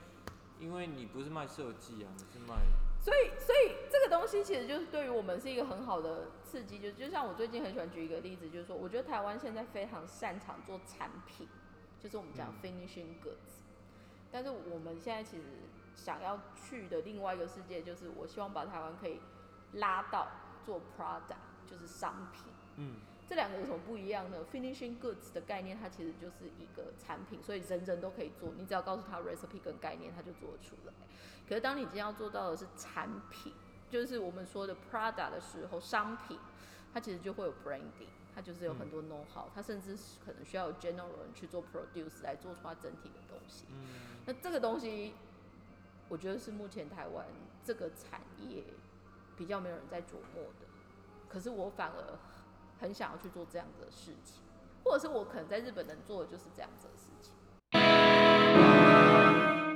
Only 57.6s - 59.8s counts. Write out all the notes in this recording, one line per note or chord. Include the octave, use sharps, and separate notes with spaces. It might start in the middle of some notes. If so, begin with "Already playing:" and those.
G#3 B3 E4
G#1 E3 F3 D4 D#4 C#5 E5